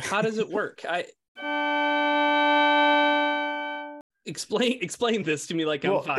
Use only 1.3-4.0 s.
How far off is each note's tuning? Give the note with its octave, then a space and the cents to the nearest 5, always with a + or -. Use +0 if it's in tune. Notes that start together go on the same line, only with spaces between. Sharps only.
D4 +0 G5 -40